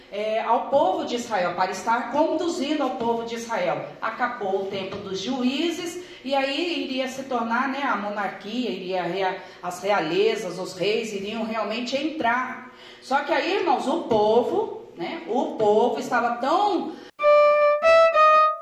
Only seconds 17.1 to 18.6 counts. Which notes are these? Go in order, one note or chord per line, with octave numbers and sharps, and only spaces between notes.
D5
E5
D#5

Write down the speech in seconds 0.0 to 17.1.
é, ao povo de Israel, para estar conduzindo ao povo de Israel. Acabou o tempo dos juízes e aí iria se tornar né, a monarquia, iria as realezas, os reis iriam realmente entrar. Só que aí, irmãos, o povo, né, o povo estava tão